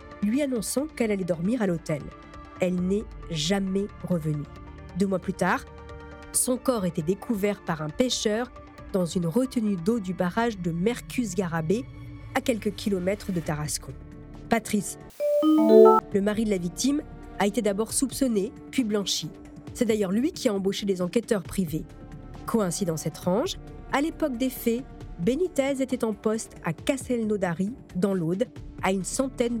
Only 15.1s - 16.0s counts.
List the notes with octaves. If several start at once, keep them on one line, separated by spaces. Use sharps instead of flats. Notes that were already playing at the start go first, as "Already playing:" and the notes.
D5
D#4
A3 E5
F#4 A4 E5
F#5 A5 E6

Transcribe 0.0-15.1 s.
lui annonçant qu'elle allait dormir à l'hôtel. Elle n'est jamais revenue. Deux mois plus tard, son corps était découvert par un pêcheur dans une retenue d'eau du barrage de Mercus-Garabé, à quelques kilomètres de Tarascon. Patrice,